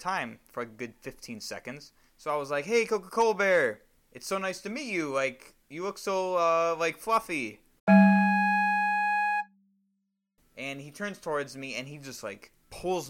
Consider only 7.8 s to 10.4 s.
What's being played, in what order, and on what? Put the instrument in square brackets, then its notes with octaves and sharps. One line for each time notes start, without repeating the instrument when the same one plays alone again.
[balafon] G3 [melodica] G#5